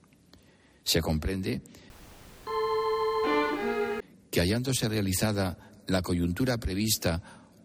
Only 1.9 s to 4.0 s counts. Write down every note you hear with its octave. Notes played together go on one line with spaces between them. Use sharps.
A4 C6
D4
A#3 G#4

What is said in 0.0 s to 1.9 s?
Se comprende